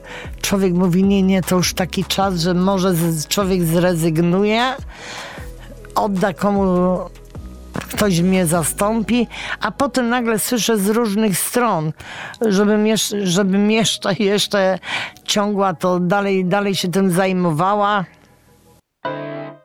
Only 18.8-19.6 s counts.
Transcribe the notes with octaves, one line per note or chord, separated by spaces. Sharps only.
C2 D3 E4 C5 D#5 E5 B5 F#6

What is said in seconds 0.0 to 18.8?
człowiek mówi, nie, nie, to już taki czas, że może człowiek zrezygnuje, odda komu ktoś mnie zastąpi, a potem nagle słyszę z różnych stron, żebym jeszcze, żebym jeszcze, jeszcze ciągła to dalej, dalej się tym zajmowała.